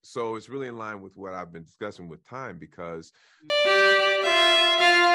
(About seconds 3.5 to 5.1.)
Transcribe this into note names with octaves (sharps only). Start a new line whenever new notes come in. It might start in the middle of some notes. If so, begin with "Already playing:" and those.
Already playing: D5
G4
F4 E5
F4 F5